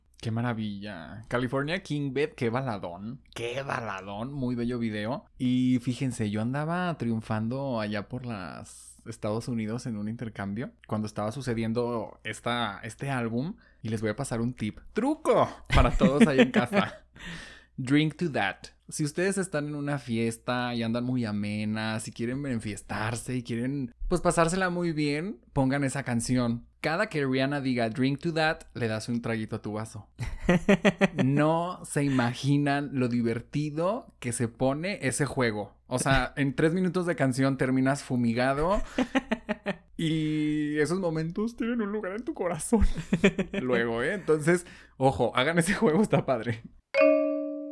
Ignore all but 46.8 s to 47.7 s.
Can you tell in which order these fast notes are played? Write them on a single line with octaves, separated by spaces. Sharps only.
C#5 D#5 D4